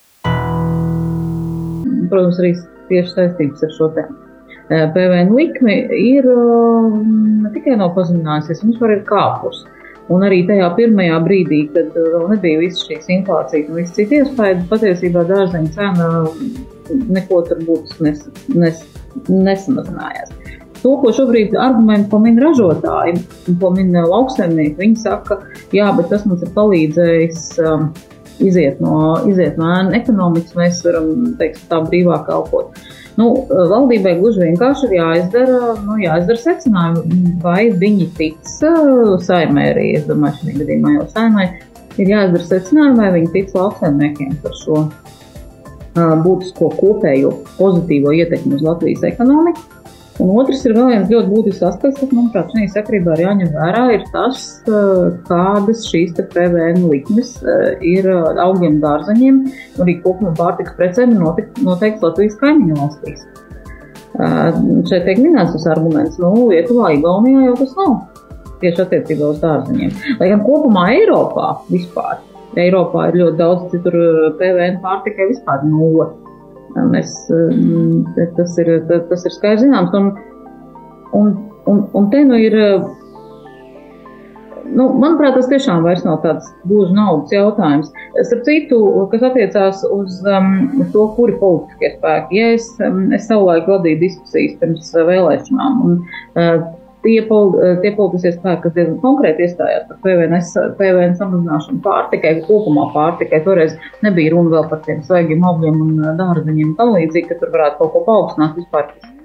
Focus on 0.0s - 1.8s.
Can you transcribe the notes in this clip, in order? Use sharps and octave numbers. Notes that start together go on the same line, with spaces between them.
E1 B4 B5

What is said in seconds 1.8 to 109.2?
protams, arī tieši saistības ar šo te PVN likmi, ir ne tikai nav pazeminājusies, viņš var ir kāpusi. Un arī tajā pirmajā brīdī, kad vēl nebija visas šīs inflācijas un visas citas iespējas, patiesībā dārzeņu cena neko tur būtiski nes, nes, nesamazinājās. To, ko šobrīd argumenti, ko min ražotāji, ko min uh, lauksaimnieki, viņi saka, jā, bet tas mums ir palīdzējis um, iziet no, iziet no ekonomikas, mēs varam, teikt, tā brīvāk kalpot. Nu, uh, valdībai gluži vienkārši ir jāizdara, nu, jāizdara secinājumi, vai viņi tic uh, saimē arī, es domāju, šajā gadījumā jau saimē, ir jāizdara secinājumi, vai viņi tic lauksaimniekiem par šo būtisko kopējo pozitīvo ietekmi uz Latvijas ekonomiku. Un otrs ir vēl viens ļoti būtisks aspekts, kas, manuprāt, šajā sakrībā ir jāņem vērā, ir tas, kādas šīs PVN likmes ir augiem dārzeņiem, arī kopumā pārtiks precēm noteikti Latvijas kaimiņu valstīs. Šeit tiek minēts tas arguments, nu, Lietuvā, Igaunijā jau tas nav tieši attiecībā uz dārzeņiem. Lai gan kopumā Eiropā vispār, Eiropā ir ļoti daudz citur PVN pārtikai vispār nulle. Mēs, eh, tas, ir, tas ir skaidrs zināms. Un, un, un, un te nu ir, nu, manuprāt, tas tiešām vairs nav tāds gluži naudas jautājums. Starp citu, kas attiecās uz um, to, kuri politiskie spēki. Ja es, um, es savulaik vadīju diskusijas pirms vēlēšanām, un uh, tie, pol, tie politiskie spēki, kas diezgan konkrēti iestājās par PVN, PVN samazināšanu pārtikai, kopumā pārtikai, toreiz nebija runa vēl par tiem svaigiem augļiem un dārzeņiem un tam līdzīgi, ka tur varētu kaut ko paaugstināt vispār.